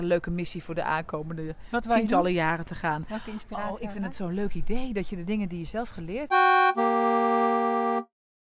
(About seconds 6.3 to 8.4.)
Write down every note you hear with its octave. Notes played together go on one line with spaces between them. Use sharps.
F#4 G5
A#3 G4